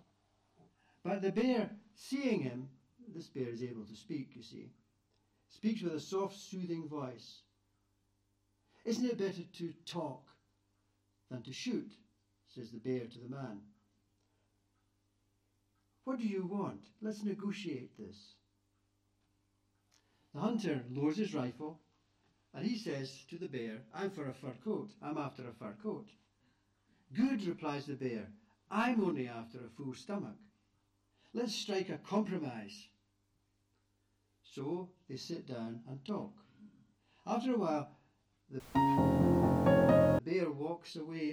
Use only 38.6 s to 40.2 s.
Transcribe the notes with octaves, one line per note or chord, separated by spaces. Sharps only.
C#3 A#5
F1
F2
F1
F1 C#5
F1 D#5